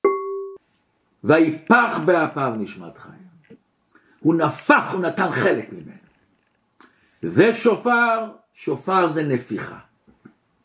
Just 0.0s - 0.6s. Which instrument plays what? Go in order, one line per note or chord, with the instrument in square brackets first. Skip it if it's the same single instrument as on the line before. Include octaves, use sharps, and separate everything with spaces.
[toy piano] G4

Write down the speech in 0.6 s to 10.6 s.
ויפח באפיו נשמת חיים. הוא נפח, הוא נתן חלק ממנו. ושופר, שופר זה נפיחה.